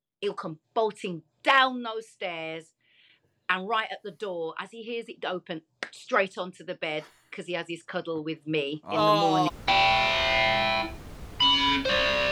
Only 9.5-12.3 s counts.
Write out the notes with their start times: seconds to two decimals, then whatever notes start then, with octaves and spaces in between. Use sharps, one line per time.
9.68 E4 G5
11.40 C#4 B5
11.85 C5 D5